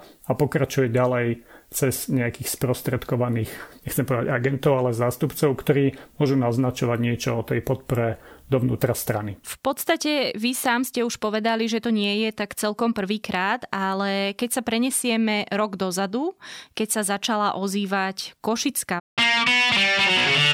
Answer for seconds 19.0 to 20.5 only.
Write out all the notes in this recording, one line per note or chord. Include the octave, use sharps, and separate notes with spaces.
A#3
B3
A#3
G3
G3
F#3
B2
C#3
D3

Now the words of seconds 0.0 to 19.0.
a pokračuje ďalej cez nejakých sprostredkovaných, nechcem povedať agentov, ale zástupcov, ktorí môžu naznačovať niečo o tej podpore dovnútra strany. V podstate vy sám ste už povedali, že to nie je tak celkom prvýkrát, ale keď sa prenesieme rok dozadu, keď sa začala ozývať Košická